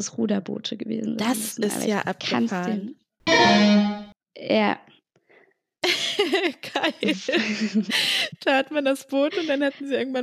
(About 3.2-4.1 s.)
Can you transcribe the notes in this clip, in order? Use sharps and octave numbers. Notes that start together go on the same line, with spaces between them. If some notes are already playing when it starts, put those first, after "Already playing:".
E4
A#4
F4
G#3